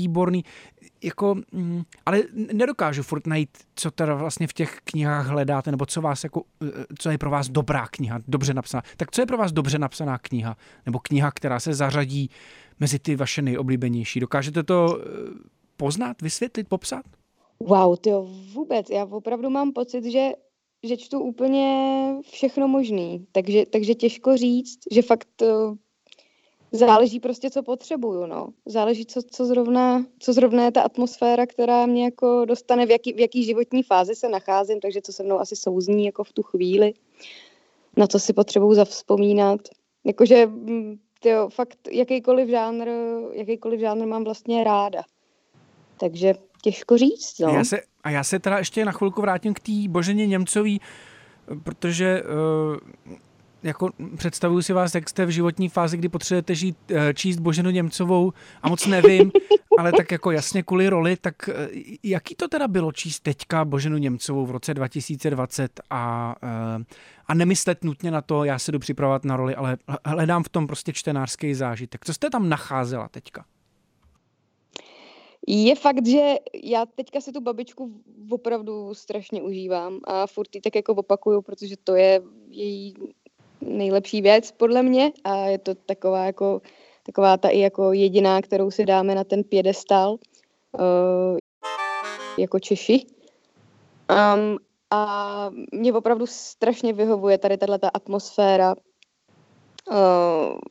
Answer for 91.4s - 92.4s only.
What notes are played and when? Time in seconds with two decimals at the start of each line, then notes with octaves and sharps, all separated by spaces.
91.64 D#4 A4 C5
91.77 G4 D5 A5
92.03 G#3 D#4 F#4
92.18 G#3 C4